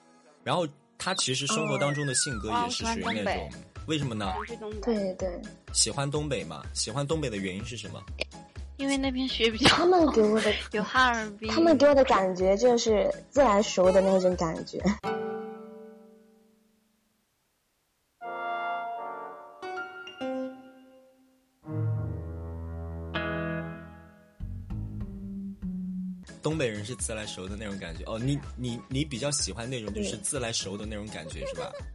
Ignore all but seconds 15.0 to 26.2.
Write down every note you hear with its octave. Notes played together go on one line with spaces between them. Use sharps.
G3 A3 F#5
F2 A#3 F5
F#2 D3 A#3
F#4
F6
F7
C4
A2 D#3
E2
E3 G#3
F#1
G#1
G3
F#3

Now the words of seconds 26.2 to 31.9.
东北人是自来熟的那种感觉哦，你你你比较喜欢那种就是自来熟的那种感觉是吧？